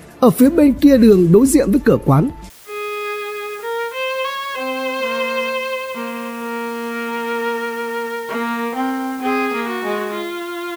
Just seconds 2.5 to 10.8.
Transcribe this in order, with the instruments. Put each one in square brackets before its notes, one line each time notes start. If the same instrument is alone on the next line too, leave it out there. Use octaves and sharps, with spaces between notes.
[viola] G#4
A#4
C5
C#5
[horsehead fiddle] C4 [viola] C5
[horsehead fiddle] A#3
A#3
[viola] A#4
[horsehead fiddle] A#3
C4
[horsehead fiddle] C4 [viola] G#4
[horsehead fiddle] A#3
[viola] F#4
[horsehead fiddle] G#3
[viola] F4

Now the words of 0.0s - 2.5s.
ở phía bên kia đường đối diện với cửa quán